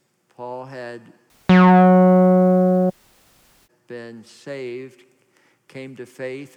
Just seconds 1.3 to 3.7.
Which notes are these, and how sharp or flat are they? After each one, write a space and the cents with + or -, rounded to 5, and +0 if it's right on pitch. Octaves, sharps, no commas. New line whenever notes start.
F#3 -15